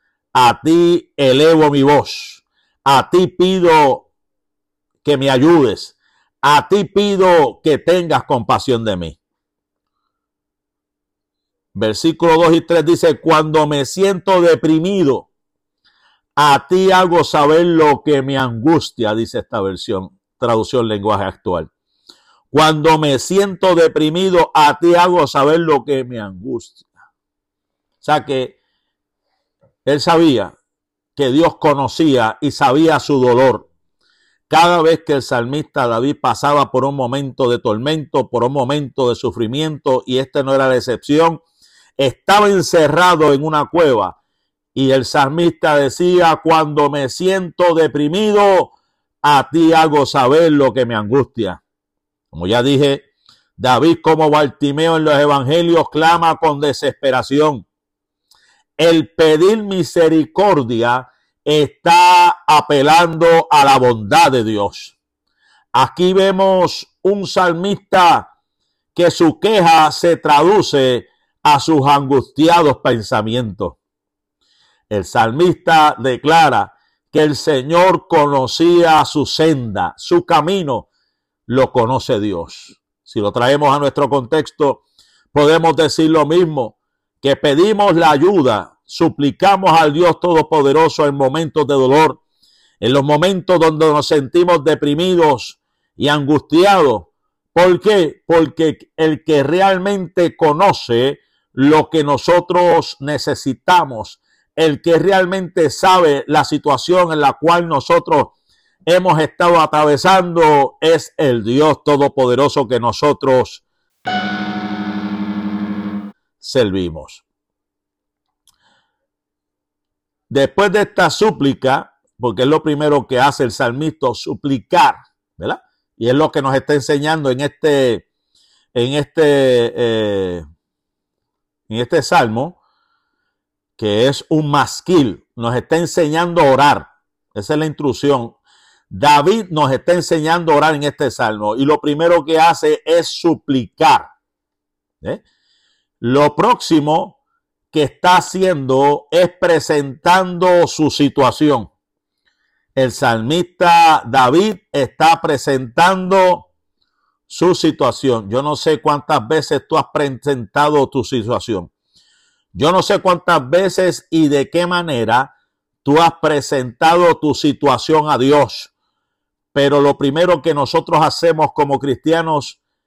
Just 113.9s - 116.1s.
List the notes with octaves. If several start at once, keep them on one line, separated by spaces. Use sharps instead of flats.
G#2 G3 F#5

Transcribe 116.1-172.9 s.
servimos. Después de esta súplica, porque es lo primero que hace el salmista, suplicar, ¿verdad? Y es lo que nos está enseñando en este, en este, eh, en este salmo, que es un masquil, nos está enseñando a orar. Esa es la instrucción. David nos está enseñando a orar en este salmo y lo primero que hace es suplicar. ¿eh? Lo próximo que está haciendo es presentando su situación. El salmista David está presentando su situación. Yo no sé cuántas veces tú has presentado tu situación. Yo no sé cuántas veces y de qué manera tú has presentado tu situación a Dios, pero lo primero que nosotros hacemos como cristianos